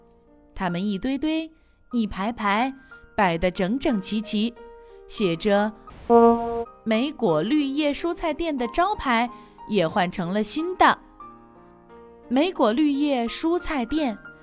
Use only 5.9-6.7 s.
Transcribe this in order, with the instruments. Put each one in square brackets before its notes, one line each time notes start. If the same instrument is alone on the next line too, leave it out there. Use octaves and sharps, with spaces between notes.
[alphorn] A#3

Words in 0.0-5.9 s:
它们一堆堆、一排排，摆得整整齐齐，写着